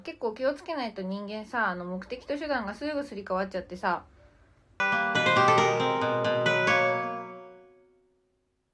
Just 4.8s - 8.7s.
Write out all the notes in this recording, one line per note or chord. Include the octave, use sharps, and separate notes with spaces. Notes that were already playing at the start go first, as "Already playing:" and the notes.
Already playing: G3 B4
A#3
B2 B4
C5
B2 G4
A4
G#3 A#4
C4
B2
B2
F#3 B4
A#3 C#5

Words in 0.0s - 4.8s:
結構気をつけないと人間さ、あの目的と手段がすぐすり替わっちゃってさ、